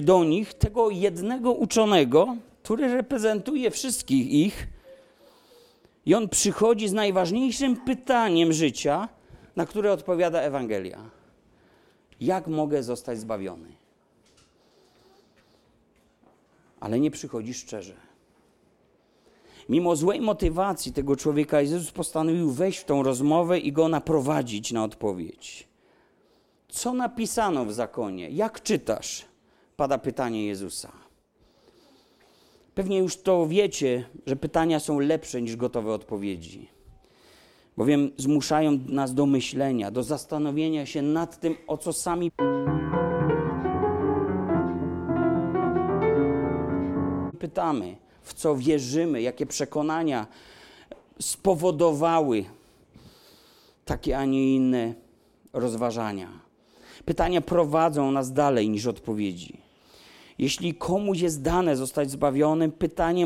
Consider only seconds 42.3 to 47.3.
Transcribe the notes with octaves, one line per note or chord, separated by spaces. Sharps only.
C#3 B4
D#2
F3 B4
B4
D#2
A#4
F2
F#4
F#1
G#4
D3 G4
G#4
G4
F#3
E4
F2 F4
F1
C3 E4
F4
E4
F3
F#4
E2 F4
F#4
E1 G4
A4
C#3
E1
F#2
F#1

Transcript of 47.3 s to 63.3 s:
pytamy, w co wierzymy, jakie przekonania spowodowały takie, a nie inne rozważania. Pytania prowadzą nas dalej niż odpowiedzi. Jeśli komuś jest dane zostać zbawionym, pytanie